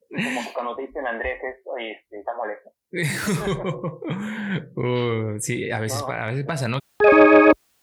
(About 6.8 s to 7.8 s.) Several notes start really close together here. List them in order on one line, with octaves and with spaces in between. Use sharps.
G#4 D#5 C#5 D#4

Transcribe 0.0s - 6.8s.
Como cuando te dicen Andrés, es, oye, este, está molesto. Uh, sí, a veces, No. a veces pasa, ¿no?